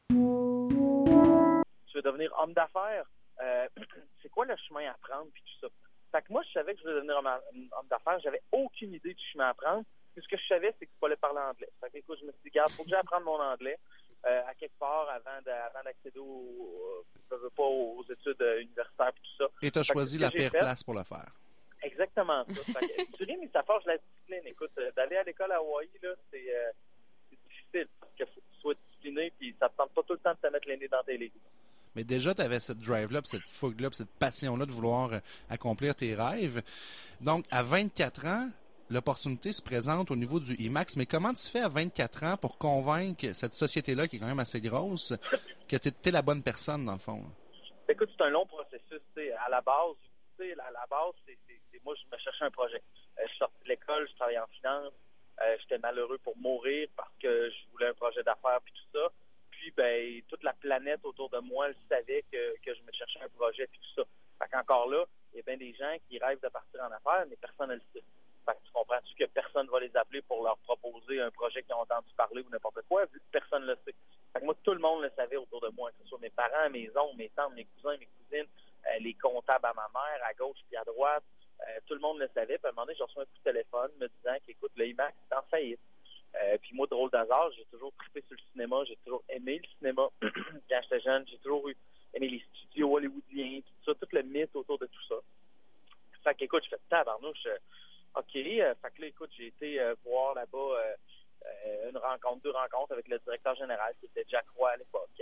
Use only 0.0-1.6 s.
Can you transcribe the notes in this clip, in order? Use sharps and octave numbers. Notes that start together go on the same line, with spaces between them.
B3
C#4
E4
D4
E4